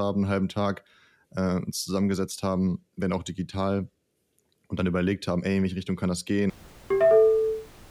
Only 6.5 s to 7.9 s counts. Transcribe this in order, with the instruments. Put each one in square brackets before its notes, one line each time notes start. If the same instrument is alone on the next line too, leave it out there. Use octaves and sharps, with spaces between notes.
[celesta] G4
E5
A4